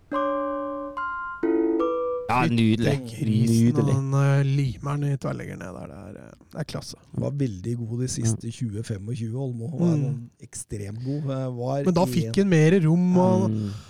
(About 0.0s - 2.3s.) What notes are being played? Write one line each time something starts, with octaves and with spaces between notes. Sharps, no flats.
D4 C#5 C6 D6
C6 F6
C#4 E4 F4 A4
B4 D6